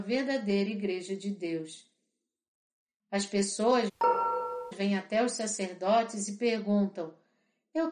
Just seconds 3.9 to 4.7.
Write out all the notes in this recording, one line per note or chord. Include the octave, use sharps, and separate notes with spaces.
B4 A#5